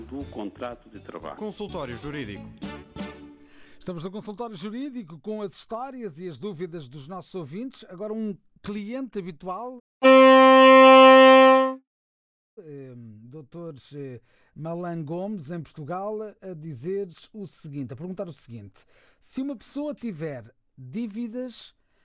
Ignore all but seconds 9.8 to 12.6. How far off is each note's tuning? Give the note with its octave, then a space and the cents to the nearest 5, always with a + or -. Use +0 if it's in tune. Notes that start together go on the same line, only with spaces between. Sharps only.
C4 +10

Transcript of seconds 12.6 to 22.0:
eh, Dr. Eh, Malan Gomes, em Portugal, a dizer o seguinte: a perguntar o seguinte: se uma pessoa tiver dívidas